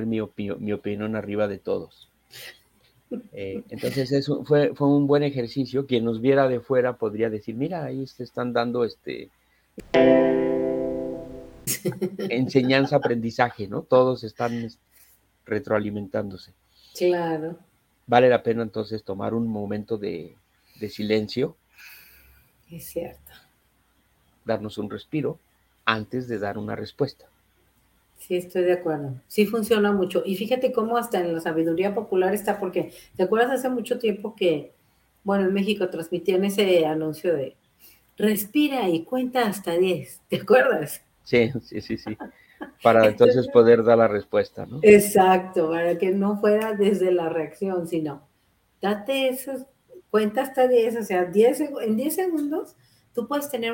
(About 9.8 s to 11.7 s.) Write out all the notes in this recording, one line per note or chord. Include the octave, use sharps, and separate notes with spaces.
C3 E3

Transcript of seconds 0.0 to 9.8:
mi, mi opinión arriba de todos. Eh, entonces eso fue, fue un buen ejercicio. Quien nos viera de fuera podría decir, mira, ahí se están dando este